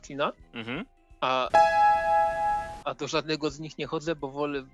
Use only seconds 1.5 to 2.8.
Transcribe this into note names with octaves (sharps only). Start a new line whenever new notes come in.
E5 G#5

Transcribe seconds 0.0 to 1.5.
kina, mhm. a,